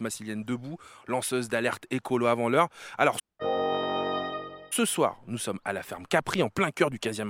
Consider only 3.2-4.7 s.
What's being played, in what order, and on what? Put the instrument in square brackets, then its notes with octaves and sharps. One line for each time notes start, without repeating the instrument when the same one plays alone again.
[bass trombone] F#1 [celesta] A#4 C5 G5 [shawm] D#5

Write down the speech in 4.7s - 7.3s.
ce soir, nous sommes à la ferme Capri, en plein cœur du 15e